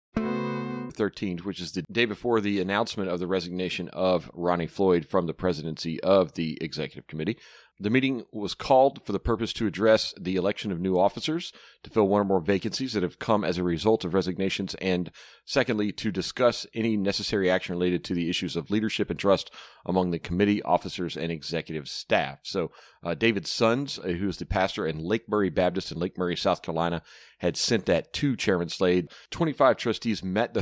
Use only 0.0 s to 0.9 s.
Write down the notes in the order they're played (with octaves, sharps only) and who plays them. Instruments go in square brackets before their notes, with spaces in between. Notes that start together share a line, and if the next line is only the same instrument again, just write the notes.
[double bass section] C#3 B3 [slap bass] A3 [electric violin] F#4 C5